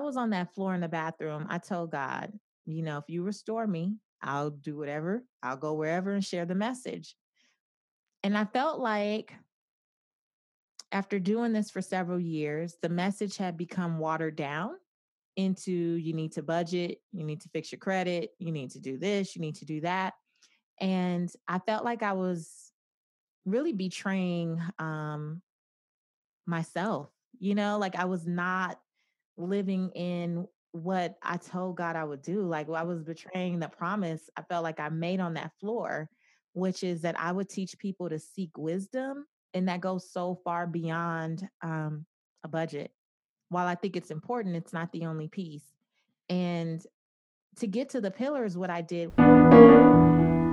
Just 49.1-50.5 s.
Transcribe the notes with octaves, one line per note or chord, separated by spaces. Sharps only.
E2 B3 D4
B3 D4
E3
A#3 C#4
E3 B3 D4
E2
E3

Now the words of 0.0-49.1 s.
was on that floor in the bathroom, I told God, you know, if you restore me, I'll do whatever, I'll go wherever and share the message. And I felt like after doing this for several years, the message had become watered down into you need to budget, you need to fix your credit, you need to do this, you need to do that. And I felt like I was really betraying um, myself, you know, like I was not living in what I told God I would do. Like I was betraying the promise I felt like I made on that floor, which is that I would teach people to seek wisdom and that goes so far beyond um, a budget. While I think it's important, it's not the only piece. And to get to the pillars, what I did